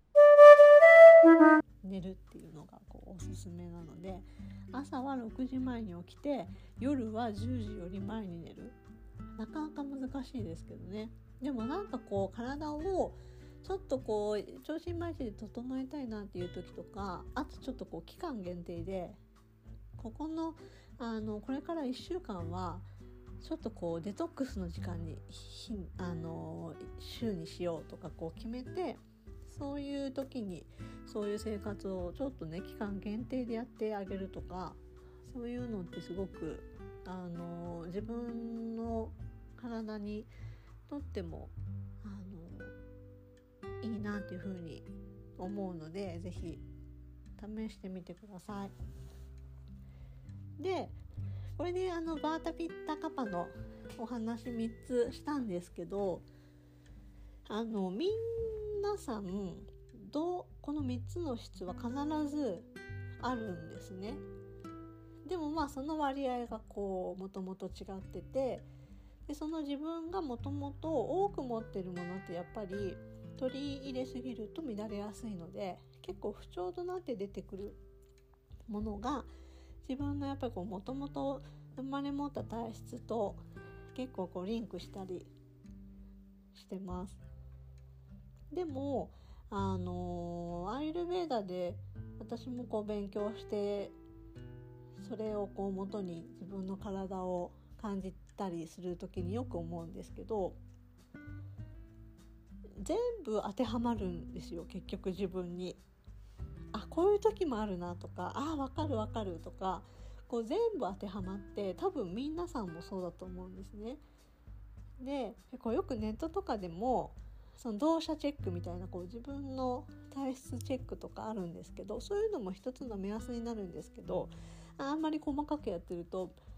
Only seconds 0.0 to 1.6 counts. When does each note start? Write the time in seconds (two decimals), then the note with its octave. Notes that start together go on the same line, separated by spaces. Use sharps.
0.16 D5
0.37 D5
0.58 D5
0.81 E5
1.23 E4
1.39 D#4